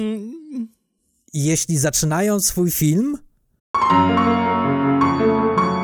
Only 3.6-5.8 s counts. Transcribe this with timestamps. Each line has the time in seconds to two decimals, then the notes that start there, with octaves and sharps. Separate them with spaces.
3.74 C#6
3.82 C6
3.90 F#2 A#5
4.09 A#3
4.17 C#6
4.26 A#3
4.46 A#3
4.64 C#3
4.83 C#3
5.01 F2 C#6
5.19 A3
5.39 A3
5.57 F#3 C#6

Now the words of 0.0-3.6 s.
Mm. Jeśli zaczynają swój film